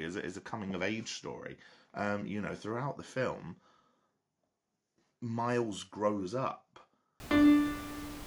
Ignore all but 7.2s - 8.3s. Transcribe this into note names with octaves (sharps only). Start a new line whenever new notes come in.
D4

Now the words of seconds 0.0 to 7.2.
as it is a coming of age story. Um, you know, throughout the film, Miles grows up